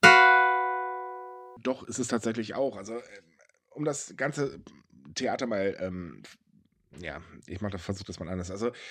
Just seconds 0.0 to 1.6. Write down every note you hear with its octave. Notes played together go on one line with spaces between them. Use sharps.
F#4 B4 F5